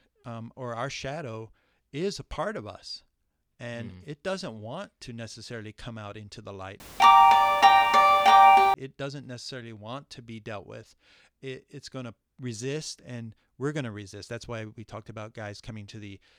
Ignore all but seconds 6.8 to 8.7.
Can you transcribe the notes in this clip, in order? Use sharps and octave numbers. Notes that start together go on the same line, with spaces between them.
G5 A#5 D6
D5
G5 A#5 D6
D5
G5 A#5 D6
G4